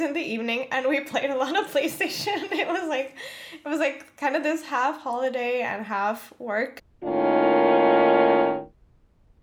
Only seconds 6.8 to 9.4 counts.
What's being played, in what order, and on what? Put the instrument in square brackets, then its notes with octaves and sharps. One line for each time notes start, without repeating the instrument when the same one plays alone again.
[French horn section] A2 D#3 A#3 C#4 D#4 F4